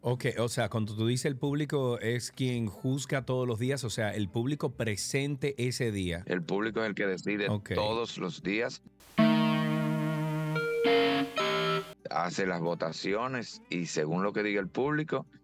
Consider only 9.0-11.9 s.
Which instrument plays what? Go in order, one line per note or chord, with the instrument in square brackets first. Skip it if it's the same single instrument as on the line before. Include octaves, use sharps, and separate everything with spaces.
[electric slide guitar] D#3 [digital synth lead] A3
[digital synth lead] A#4
[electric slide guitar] C#4 F5 A5
[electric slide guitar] G4 D#5 [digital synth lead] E6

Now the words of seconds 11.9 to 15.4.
hace las votaciones y según lo que diga el público,